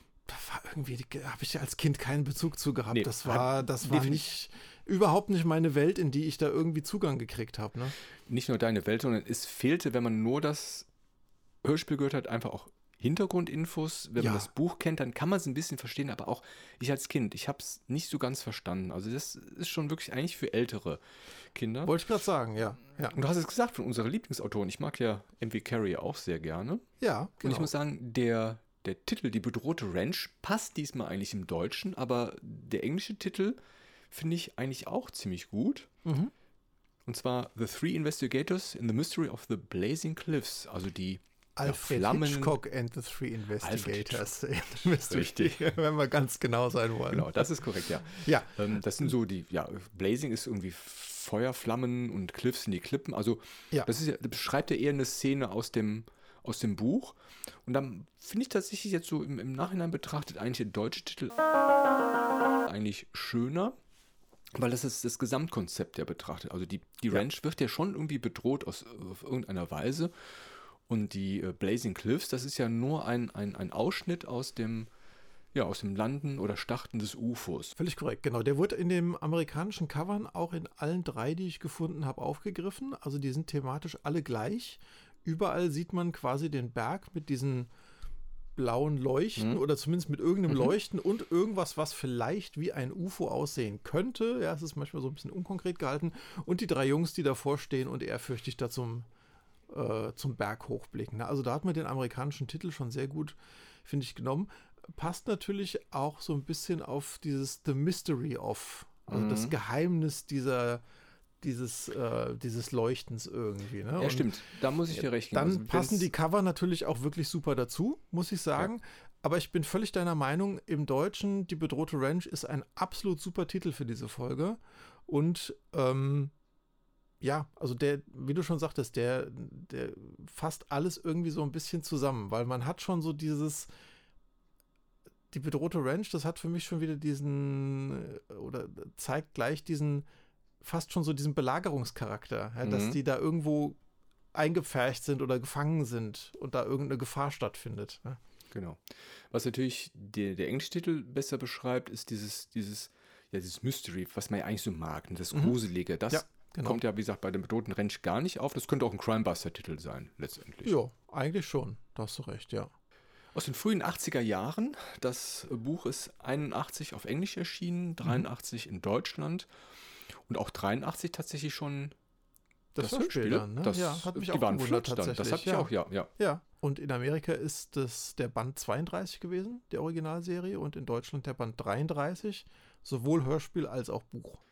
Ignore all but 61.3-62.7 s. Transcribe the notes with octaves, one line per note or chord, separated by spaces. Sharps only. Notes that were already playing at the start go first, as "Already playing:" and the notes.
Already playing: A#3
D#4
C#4
C#4
C4
A#3
A#3
C4
A#3 C4